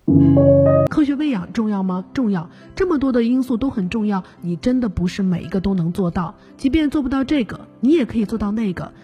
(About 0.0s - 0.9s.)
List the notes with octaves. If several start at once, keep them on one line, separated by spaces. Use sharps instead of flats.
F#2 C#3 E3 E4
C#5
D#5